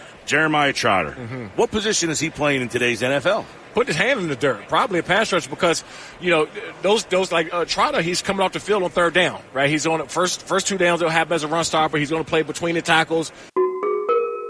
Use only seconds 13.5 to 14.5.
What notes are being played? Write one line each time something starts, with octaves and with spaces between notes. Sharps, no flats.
F#4
G#4
A#4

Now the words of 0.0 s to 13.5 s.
Jeremiah Trotter. Mm-hmm. What position is he playing in today's NFL? put his hand in the dirt, probably a pass rush because you know those those like uh, Trotter, he's coming off the field on third down, right? He's on first first two downs. They'll have him as a run stopper. He's going to play between the tackles.